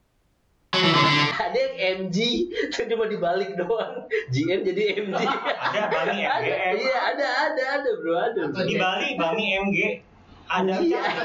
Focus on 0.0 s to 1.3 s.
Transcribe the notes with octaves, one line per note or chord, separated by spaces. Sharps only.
F#3
E3
D3
D3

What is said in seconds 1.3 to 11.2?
ada yang MG itu cuma dibalik doang GM jadi MG ada bami ada MGM iya ada ada ada bro ada Atau di Bali bami MG ada Iya.